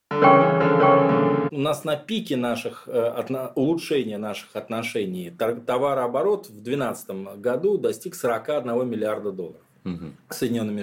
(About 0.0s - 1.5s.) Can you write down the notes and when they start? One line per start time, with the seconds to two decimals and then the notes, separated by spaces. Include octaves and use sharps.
0.11 D3
0.22 C#3 E3 A#4 C#5 G5 C#6
0.41 C#3 E3
0.60 D3 F3
0.80 C#3 E3 A#4 C#5 G5 C#6
1.09 A#2 D3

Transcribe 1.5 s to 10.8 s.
у нас на пике наших э, улучшения наших отношений товарооборот в 2012 году достиг 41 миллиарда долларов угу. Соединенными